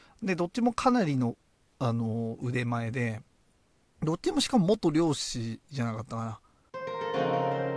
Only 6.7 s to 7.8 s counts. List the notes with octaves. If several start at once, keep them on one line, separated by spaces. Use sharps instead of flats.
C5
A#4
A4
C#3 F3 C4 D#4 F#4
A#4
C5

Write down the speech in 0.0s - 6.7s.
で、どっちもかなりの、あの、腕前で、どっちもしかも元漁師じゃなかったかな。